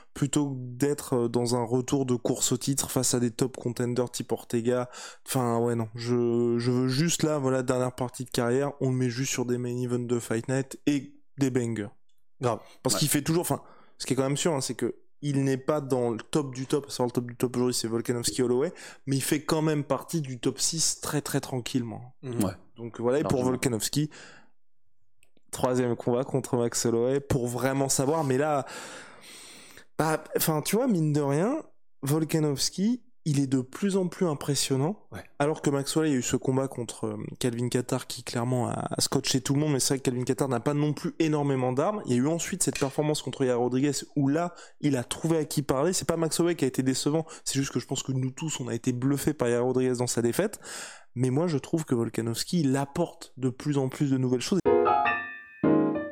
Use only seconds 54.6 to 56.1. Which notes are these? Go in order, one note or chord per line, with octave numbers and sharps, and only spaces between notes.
B3 F4 G#4 A#4
F5 F#5 G#5 D#6 E6
D6 A6 A#6 D#7 E7
D#3 G#3 A#3 C#4 F4
D5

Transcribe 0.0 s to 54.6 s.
plutôt que d'être euh, dans un retour de course au titre face à des top contenders type Ortega. Enfin, ouais, non. Je, je veux juste là, voilà, dernière partie de carrière, on le met juste sur des main events de Fight Night et des bangers. Grave. Parce Ouais. qu'il fait toujours, enfin, ce qui est quand même sûr, hein, c'est que il n'est pas dans le top du top, sur le top du top aujourd'hui c'est Volkanovski Holloway, mais il fait quand même partie du top 6 très très tranquillement. Ouais. Donc voilà, et pour. Volkanovski, troisième combat contre Max Holloway pour vraiment savoir, mais là, bah, enfin, tu vois, mine de rien, Volkanovski, il est de plus en plus impressionnant. Ouais. Alors que Max Holloway a eu ce combat contre euh, Calvin Qatar qui clairement a, a scotché tout le monde, mais c'est vrai que Calvin Qatar n'a pas non plus énormément d'armes. Il y a eu ensuite cette performance contre Yair Rodriguez où là, il a trouvé à qui parler. C'est pas Max Holloway qui a été décevant, c'est juste que je pense que nous tous, on a été bluffés par Yair Rodriguez dans sa défaite. Mais moi, je trouve que Volkanovski, il apporte de plus en plus de nouvelles choses